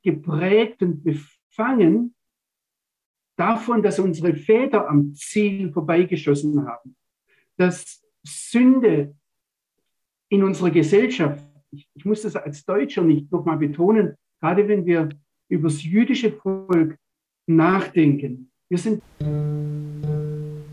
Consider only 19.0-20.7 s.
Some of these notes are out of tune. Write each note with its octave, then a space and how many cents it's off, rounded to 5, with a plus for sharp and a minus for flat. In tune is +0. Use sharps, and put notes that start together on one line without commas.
D3 +20
D3 +40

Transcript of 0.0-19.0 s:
geprägt und befangen davon, dass unsere Väter am Ziel vorbeigeschossen haben, dass Sünde in unserer Gesellschaft, ich, ich muss das als Deutscher nicht nochmal betonen, gerade wenn wir über das jüdische Volk nachdenken, wir sind